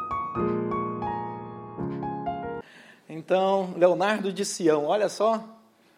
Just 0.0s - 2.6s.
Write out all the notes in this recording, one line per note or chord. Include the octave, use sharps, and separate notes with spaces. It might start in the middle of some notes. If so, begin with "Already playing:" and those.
Already playing: D#6
C#6
A#2 F3 G#3 D#6
C#6
G#5
A#5
C#3 F3 G#3
G#5
F5
A#4